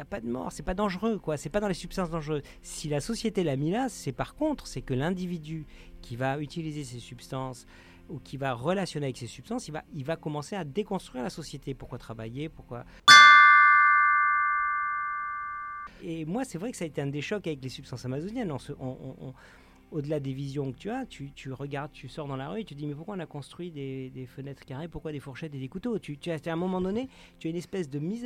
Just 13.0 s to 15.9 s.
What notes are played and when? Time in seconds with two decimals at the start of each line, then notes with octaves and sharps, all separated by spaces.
13.08 D6 F#6 G6 A6 C7